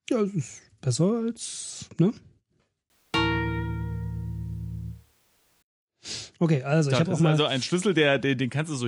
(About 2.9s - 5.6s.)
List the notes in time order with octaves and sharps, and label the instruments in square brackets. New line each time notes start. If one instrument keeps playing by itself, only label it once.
[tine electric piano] D2 A2 E3 [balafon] E4 A5 C#6 [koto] A#4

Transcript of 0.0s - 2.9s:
Ja, das ist besser als, ne?